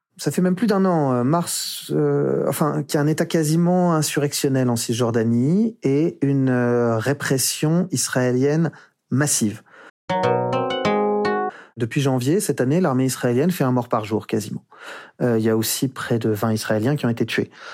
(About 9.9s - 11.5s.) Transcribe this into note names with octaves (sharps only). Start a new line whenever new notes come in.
F#3
B2
C4
F#5
G#3
F#4